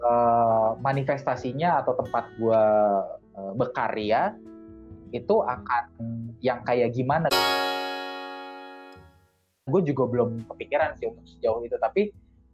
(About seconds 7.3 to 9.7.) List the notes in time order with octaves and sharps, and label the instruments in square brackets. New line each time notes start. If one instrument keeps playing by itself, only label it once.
[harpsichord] C#4 F#4 G#4 A#4 C#5 D#5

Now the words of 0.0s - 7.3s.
uh, manifestasinya atau tempat gue uh, berkarya itu akan yang kayak gimana?